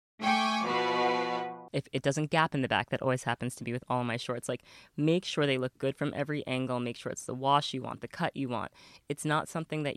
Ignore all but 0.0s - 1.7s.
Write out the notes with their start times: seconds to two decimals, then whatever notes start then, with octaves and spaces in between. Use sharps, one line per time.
0.21 A3 G5 G#5 C#6 D6
0.65 B2 F3 F#4 B4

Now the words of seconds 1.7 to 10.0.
if it doesn't gap in the back that always happens to be with all my shorts. Like make sure they look good from every angle. Make sure it's the wash you want the cut you want. It's not something that